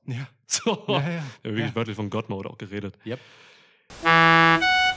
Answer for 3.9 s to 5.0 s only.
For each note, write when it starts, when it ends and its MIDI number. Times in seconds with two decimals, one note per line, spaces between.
4.05 4.55 52
4.61 4.89 78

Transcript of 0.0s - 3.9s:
Ja. So. Ja, ja. ja wirklich Ja. wörtlich von God-Mode auch geredet. Yep.